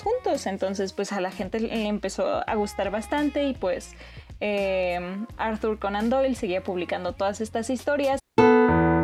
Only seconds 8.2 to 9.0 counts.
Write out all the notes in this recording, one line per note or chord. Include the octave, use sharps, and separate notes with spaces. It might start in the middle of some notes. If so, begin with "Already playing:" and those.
B3 A4
E2